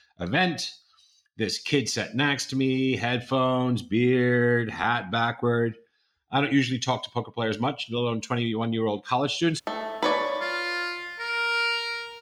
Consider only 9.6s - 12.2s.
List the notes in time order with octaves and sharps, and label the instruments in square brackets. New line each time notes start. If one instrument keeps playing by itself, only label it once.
[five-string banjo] A3
B4 C#5 D5
[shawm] F4
A#4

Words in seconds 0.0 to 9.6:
event. This kid sat next to me, headphones, beard, hat backward. I don't usually talk to poker players much, let alone 21 year old college students,